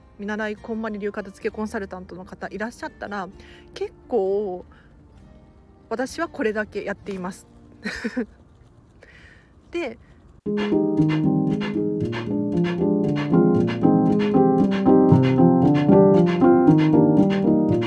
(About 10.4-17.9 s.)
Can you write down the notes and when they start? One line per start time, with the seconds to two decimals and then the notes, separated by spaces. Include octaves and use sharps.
10.46 G#3
10.72 D#4 G4
10.98 D#3
11.24 G3 C4
11.49 G#3
11.75 D#4 G#4
12.01 A#2
12.27 G#3 D4
12.53 F3
12.78 G#3 D4 G4
13.04 D3
13.30 F3 G#3 C4 F4
13.56 A#2
13.81 G#3 C4 D#4 G#4
14.07 G#3
14.34 C4 G4
14.60 G3
14.85 C4 D#4 G4
15.11 C3
15.38 F3 C4
15.63 D3
15.88 G3 D4 G4
16.14 F3
16.41 C4 F4
16.67 D#3
16.93 A#3 D4 G4
17.18 G3
17.44 A#3 D#4
17.70 A#2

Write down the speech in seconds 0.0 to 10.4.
見習いこんまり流片付けコンサルタントの方いらっしゃったら結構私はこれだけやっています。で